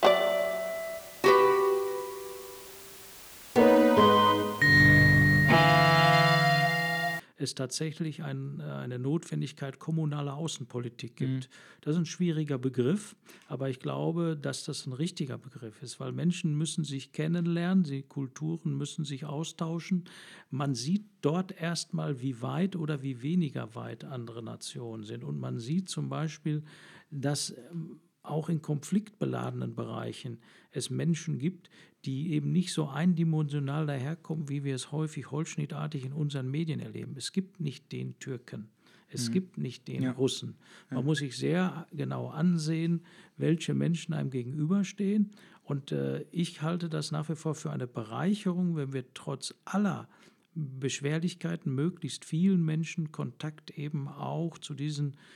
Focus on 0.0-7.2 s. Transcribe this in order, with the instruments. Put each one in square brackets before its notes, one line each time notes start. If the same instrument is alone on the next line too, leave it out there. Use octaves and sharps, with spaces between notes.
[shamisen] F#3 F#4 D5 [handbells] E5
[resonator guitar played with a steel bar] F#4 G4 B4
[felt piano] A#3 A#4 C#5 [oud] B3 [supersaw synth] D#4 B4
[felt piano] G#2 G#4 [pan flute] C6
[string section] A#1 G2 B2 [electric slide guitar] D3 [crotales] A#6
[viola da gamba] E3 [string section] F5